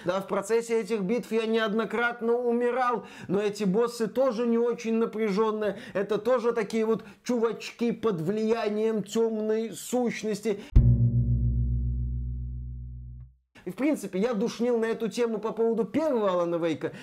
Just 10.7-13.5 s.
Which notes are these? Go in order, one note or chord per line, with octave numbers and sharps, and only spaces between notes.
B1 A#2